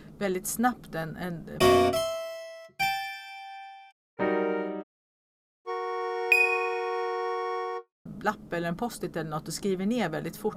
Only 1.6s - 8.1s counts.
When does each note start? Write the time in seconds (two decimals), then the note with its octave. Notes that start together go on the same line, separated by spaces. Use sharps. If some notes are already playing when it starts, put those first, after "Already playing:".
1.61 F#2 B2 A#3 F#4 D#5 D#6
1.93 E5 C6
2.80 G5 A5
4.19 F#3 G3 D#4 A#4
5.67 F#4 A#4 C#6
6.32 D#7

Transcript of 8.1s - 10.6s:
lapp eller en post-it eller något och skriver ner väldigt fort.